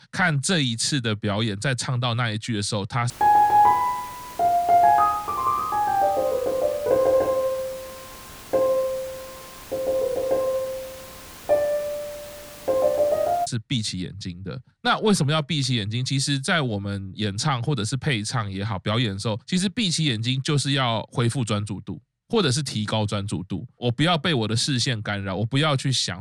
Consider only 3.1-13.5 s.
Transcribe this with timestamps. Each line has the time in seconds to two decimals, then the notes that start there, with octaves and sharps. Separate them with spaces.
3.21 G#5
3.35 G#5
3.50 G#5
3.65 B5
4.39 F5
4.69 F5
4.83 G#5
4.98 D#6
5.28 D6
5.37 C6
5.46 D6
5.58 D#6
5.72 G#5
5.87 G5
6.01 D5
6.17 C5
6.31 B4
6.46 C5
6.62 D5
6.86 B4
6.90 C5
7.05 C5
7.20 C5
8.53 C5
9.72 C5
9.87 C5
10.01 B4
10.16 C5
10.31 C5
11.49 D5
12.68 C5
12.82 D5
12.98 D5
13.12 D#5
13.26 F5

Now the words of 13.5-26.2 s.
是闭起眼睛的。那为什么要闭起眼睛？其实，在我们演唱或者是配唱也好，表演的时候，其实闭起眼睛就是要恢复专注度。或者是提高专注度，我不要被我的视线干扰，我不要去想。